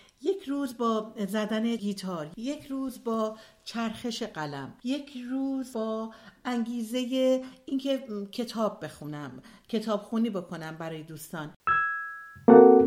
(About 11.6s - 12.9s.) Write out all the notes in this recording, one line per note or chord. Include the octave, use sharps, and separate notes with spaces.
E6 G#6
A#3 C4 F#4 A4 F#5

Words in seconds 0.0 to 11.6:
یک روز با زدن گیتار یک روز با چرخش قلم یک روز با انگیزه اینکه کتاب بخونم کتاب خونی بکنم برای دوستان.